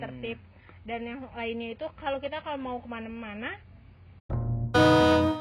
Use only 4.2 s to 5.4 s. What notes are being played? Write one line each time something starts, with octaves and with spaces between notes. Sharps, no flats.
E1 A#2
F#2 B2 D3 B3 D#4
F2 G#2 B2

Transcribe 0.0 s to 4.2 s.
tertib. Dan yang lainnya itu kalau kita kalau mau ke mana-mana,